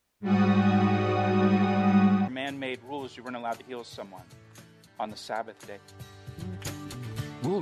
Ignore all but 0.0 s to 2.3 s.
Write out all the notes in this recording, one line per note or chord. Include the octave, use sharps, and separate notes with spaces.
G#2 G3 F#4 D#6